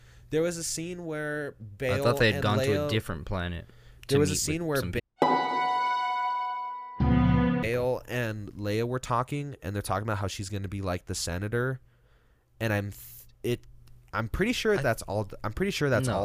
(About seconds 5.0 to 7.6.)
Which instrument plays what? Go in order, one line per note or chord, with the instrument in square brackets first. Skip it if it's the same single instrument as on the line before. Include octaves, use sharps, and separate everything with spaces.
[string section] F#5 [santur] B5
[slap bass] C#2 A#2 C#3 [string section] F3 B3